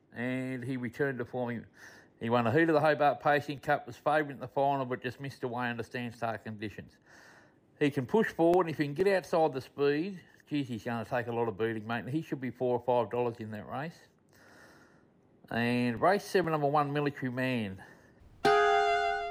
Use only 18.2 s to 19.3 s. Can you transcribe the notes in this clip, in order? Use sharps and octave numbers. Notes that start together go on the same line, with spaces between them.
G#4 F5 G5 F#6